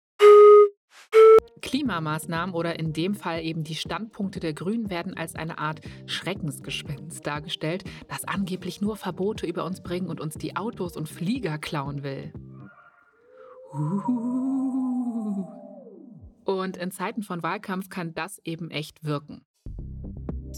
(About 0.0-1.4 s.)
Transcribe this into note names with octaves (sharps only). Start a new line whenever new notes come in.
G#4
A4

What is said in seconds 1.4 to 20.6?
Klimamaßnahmen oder in dem Fall eben die Standpunkte der Grünen werden als eine Art Schreckensgespenst dargestellt, das angeblich nur Verbote über uns bringen und uns die Autos und Flieger klauen will. Und in Zeiten von Wahlkampf kann das eben echt wirken.